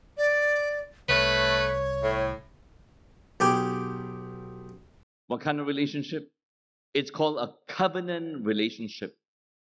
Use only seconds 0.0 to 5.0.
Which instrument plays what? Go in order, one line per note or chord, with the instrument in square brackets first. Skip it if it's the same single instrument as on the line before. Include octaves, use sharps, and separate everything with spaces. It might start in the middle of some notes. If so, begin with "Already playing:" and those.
[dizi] D5
[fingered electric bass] C2 [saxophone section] A3 B4 [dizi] C#5
[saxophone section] A2
[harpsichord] B1 G4 G#4 G5 D6